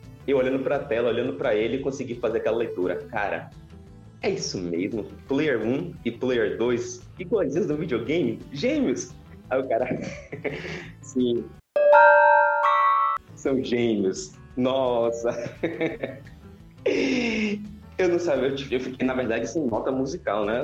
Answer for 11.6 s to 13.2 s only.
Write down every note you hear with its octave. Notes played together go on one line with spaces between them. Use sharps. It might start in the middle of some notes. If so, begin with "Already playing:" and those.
D5
A5 A#5 F6 G6
C#6 D6 E6 B6